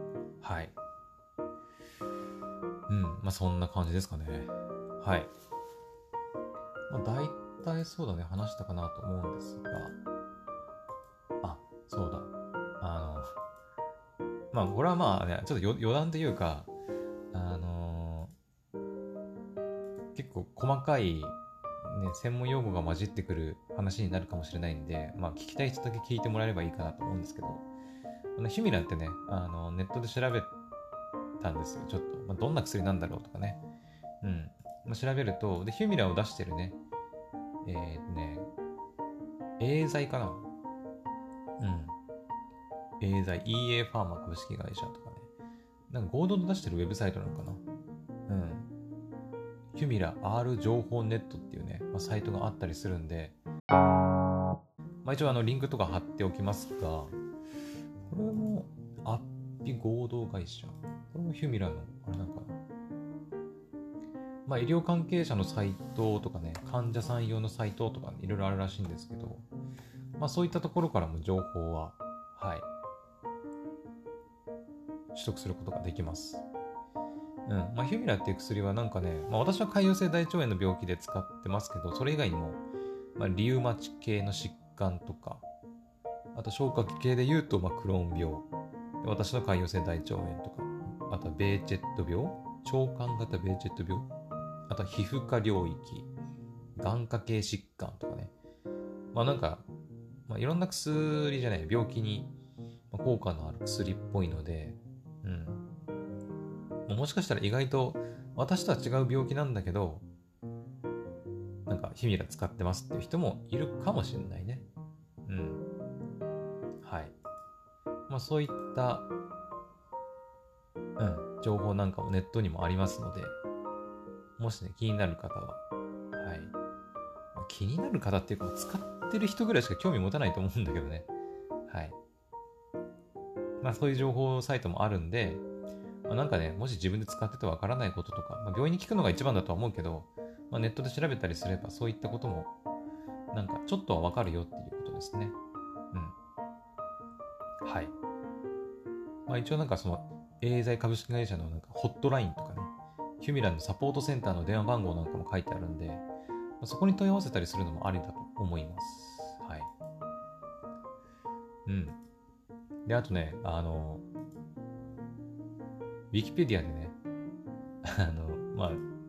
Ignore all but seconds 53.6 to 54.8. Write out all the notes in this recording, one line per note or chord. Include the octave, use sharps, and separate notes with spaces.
F#2 C#3 F#5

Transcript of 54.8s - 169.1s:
まあ一応あのリンクとか貼っておきますが、これも合同会社。これもヒュミラの、あれなんかなまあ、医療関係者のサイトとかね、患者さん用のサイトとか、ね、いろいろあるらしいんですけど、まあ、そういったところからも情報は、はい、取得することができます。うん。まあ、ヒュミラっていう薬はなんかね、まあ、私は潰瘍性大腸炎の病気で使ってますけど、それ以外にも、まあ、リウマチ系の疾患とか、あと消化器系で言うと、まあ、クローン病、私の潰瘍性大腸炎とか、あとはベーチェット病、腸管型ベーチェット病、あとは皮膚科領域、眼科系疾患とかね。まあなんか、まあ、いろんな薬じゃない、病気に効果のある薬っぽいので、うん。もしかしたら意外と私とは違う病気なんだけど、なんかヒミラ使ってますっていう人もいるかもしれないね。うん。はい。まあそういった、うん、情報なんかもネットにもありますので、もしね、気になる方は、はい。気になる方っていうか、使ってる人ぐらいしか興味持たないと思うんだけどね。はい。まあそういう情報サイトもあるんで、まあ、なんかね、もし自分で使っててわからないこととか、まあ、病院に聞くのが一番だとは思うけど、まあ、ネットで調べたりすればそういったことも、なんかちょっとはわかるよっていうことですね。はい。まあ一応なんかその、エーザイ株式会社のなんかホットラインとかね、ヒュミランのサポートセンターの電話番号なんかも書いてあるんで、まそこに問い合わせたりするのもありだと思います。はい。うん。で、あとね、あの、ウィキペディアでね、あの、まあ、